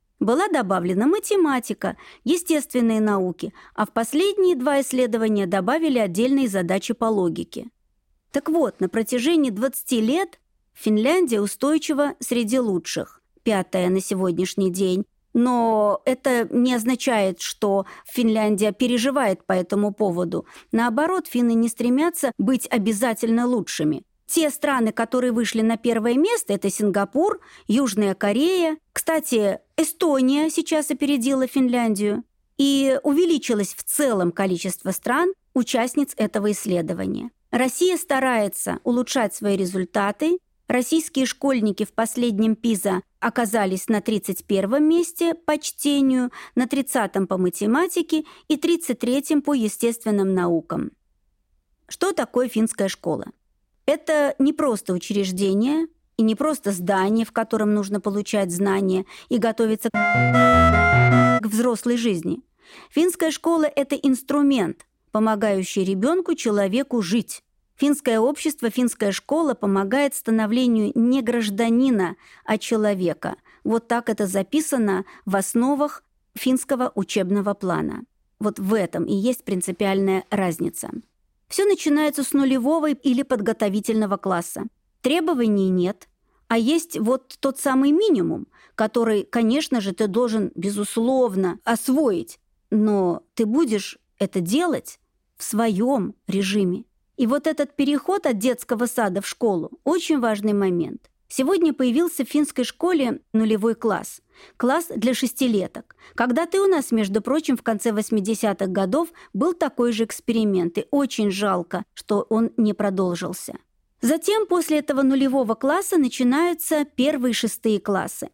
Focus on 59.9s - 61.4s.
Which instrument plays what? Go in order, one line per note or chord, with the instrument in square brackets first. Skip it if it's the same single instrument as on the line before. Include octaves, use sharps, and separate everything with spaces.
[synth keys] G#3 [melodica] F5
[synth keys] B2
[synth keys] B3 [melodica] E5
[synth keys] E2
[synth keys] G#3 [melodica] F5
[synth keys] B2
[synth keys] B3 [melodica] E5